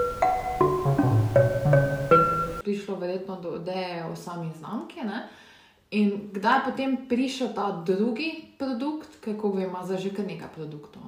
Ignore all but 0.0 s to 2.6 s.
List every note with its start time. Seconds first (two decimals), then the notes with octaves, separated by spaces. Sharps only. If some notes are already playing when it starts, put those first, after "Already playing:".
Already playing: B4
0.22 F#5
0.60 D3 F#4
0.85 C#3
0.99 B2 C#4
1.11 A2
1.36 B2 C#5
1.65 D3
1.73 C#3 C#5
2.11 E3 B4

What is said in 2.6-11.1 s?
prišlo verjetno do ideje o sami znamki. Ne? In kdaj je potem prišel ta drugi produkt, kako vemo, za že kar nekaj produktov?